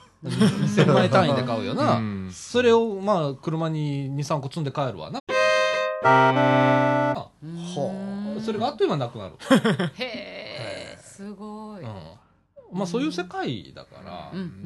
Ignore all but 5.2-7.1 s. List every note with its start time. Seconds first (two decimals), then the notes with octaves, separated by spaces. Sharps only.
5.31 C5 D#5
6.04 C3 G4 A#4 E5
6.36 D4 E5